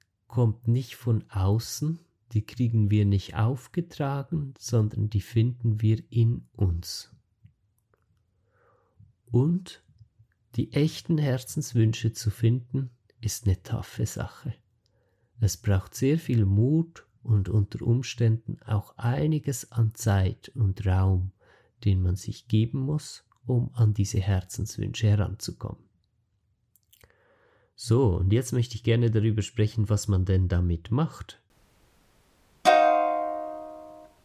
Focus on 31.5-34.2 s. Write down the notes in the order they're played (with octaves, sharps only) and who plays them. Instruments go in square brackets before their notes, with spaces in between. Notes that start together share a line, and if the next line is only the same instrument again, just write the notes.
[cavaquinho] D#4 F#4 C5 F5